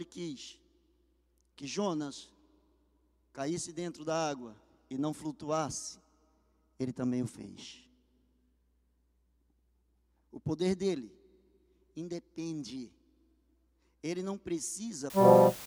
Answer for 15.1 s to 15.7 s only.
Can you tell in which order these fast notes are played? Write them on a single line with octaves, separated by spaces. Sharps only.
G3 B2 F3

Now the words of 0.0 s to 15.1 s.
quis, que Jonas caísse dentro da água e não flutuasse, ele também o fez. O poder dele independe. Ele não precisa